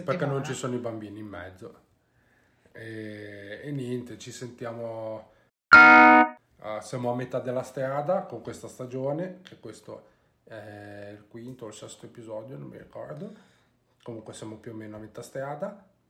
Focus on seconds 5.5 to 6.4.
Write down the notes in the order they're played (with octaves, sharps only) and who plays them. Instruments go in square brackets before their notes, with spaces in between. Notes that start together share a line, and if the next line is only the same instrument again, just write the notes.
[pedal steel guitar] B3 D#4 F6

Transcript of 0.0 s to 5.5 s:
perché non ci sono i bambini in mezzo. E, e niente, ci sentiamo,